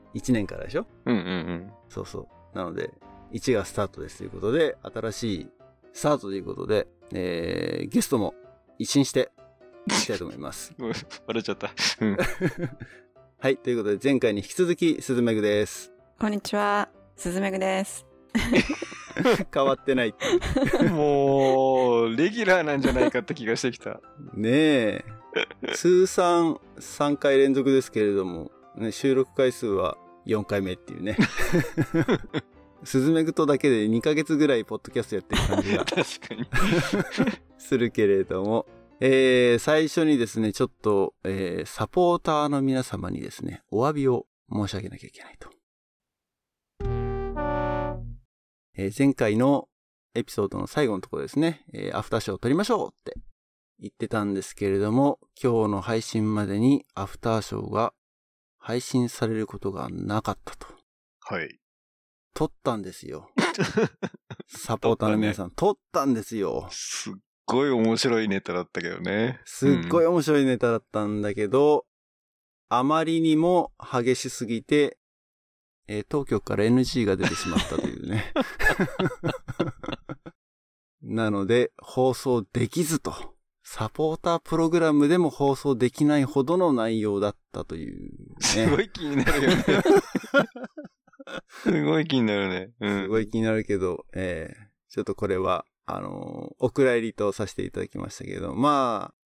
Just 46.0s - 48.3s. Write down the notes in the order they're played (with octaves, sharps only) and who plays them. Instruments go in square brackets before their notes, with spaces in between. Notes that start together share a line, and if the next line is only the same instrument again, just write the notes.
[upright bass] D#1 A#2 [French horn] G4
[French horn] F#3 [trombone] D4